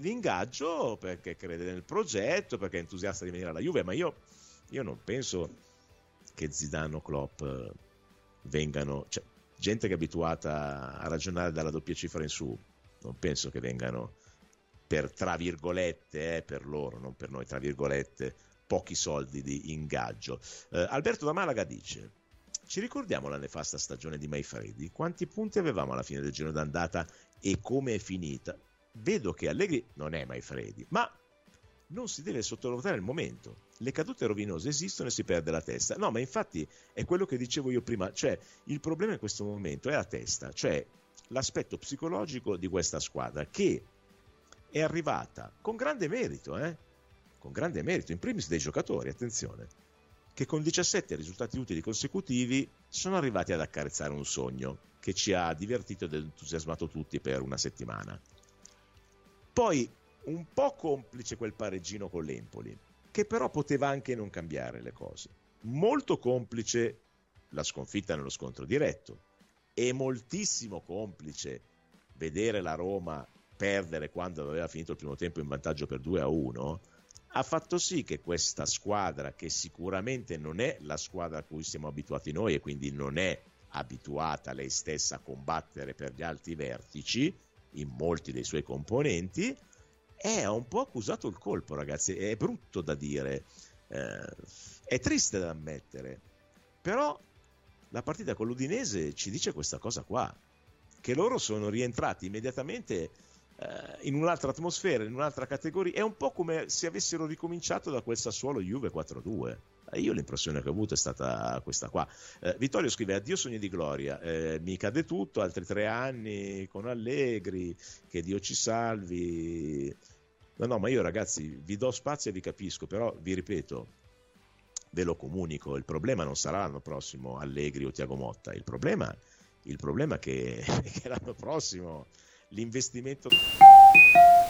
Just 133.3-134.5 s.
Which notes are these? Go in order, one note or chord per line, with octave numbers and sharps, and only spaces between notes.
F7
G5
D#7
F5